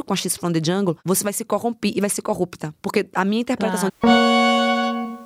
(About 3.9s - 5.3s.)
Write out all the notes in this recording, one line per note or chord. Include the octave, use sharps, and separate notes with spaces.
A#3 C#5 F#5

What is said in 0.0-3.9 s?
com a X from the Jungle, você vai se corromper e vai ser corrupta. Porque a minha interpretação Tá.